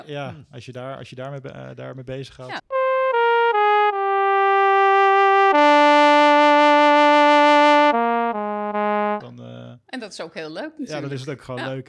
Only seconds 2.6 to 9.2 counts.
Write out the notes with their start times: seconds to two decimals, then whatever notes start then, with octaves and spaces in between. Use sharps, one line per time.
2.72 C5
3.13 A#4
3.53 G#4
3.93 G4
5.53 D4
7.93 A#3
8.33 G#3
8.73 G#3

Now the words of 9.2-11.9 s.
dan... eh, En dat is ook heel leuk natuurlijk. ja, dan is het ook gewoon Ja. leuk.